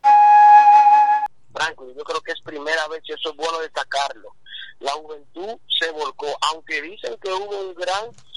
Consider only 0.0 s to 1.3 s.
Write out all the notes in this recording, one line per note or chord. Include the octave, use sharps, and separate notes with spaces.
G#5